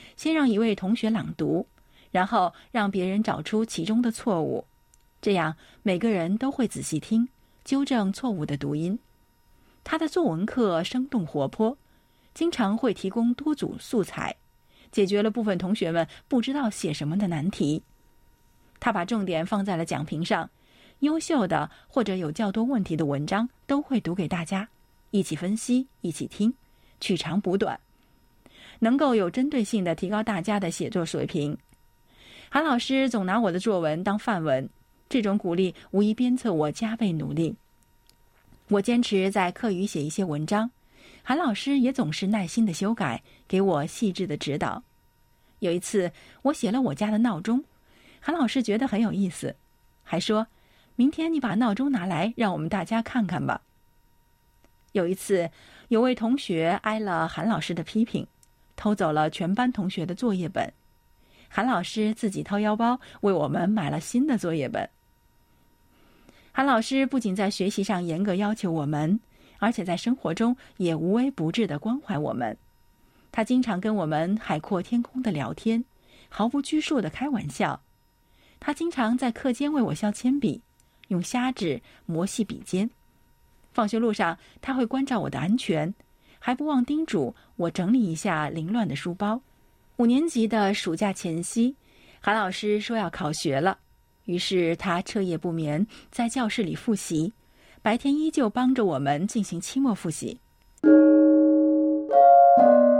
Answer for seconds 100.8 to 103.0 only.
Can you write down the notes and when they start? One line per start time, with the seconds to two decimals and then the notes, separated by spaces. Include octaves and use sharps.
100.84 D#4 G#4 C#5
102.09 A4 C#5 F5
102.57 B3 D5 D#5 F#5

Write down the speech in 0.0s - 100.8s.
先让一位同学朗读，然后让别人找出其中的错误，这样每个人都会仔细听，纠正错误的读音。他的作文课生动活泼，经常会提供多组素材，解决了部分同学们不知道写什么的难题。他把重点放在了讲评上。优秀的或者有较多问题的文章都会读给大家，一起分析，一起听，取长补短，能够有针对性的提高大家的写作水平。韩老师总拿我的作文当范文，这种鼓励无疑鞭策我加倍努力。我坚持在课余写一些文章，韩老师也总是耐心的修改，给我细致的指导。有一次我写了我家的闹钟，韩老师觉得很有意思，还说。明天你把闹钟拿来，让我们大家看看吧。有一次，有位同学挨了韩老师的批评，偷走了全班同学的作业本。韩老师自己掏腰包为我们买了新的作业本。韩老师不仅在学习上严格要求我们，而且在生活中也无微不至的关怀我们。他经常跟我们海阔天空的聊天，毫不拘束的开玩笑。他经常在课间为我削铅笔。用砂纸磨细笔尖，放学路上他会关照我的安全，还不忘叮嘱我整理一下凌乱的书包。五年级的暑假前夕，韩老师说要考学了，于是他彻夜不眠在教室里复习，白天依旧帮着我们进行期末复习。